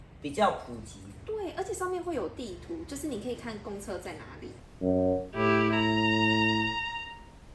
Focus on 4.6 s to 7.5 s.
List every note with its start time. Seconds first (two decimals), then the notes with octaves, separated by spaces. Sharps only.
4.82 F#2
5.35 A2 E4 G4
5.76 A#5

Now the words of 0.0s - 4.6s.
比较普及。对，而且上面会有地图，就是你可以看公车在哪里。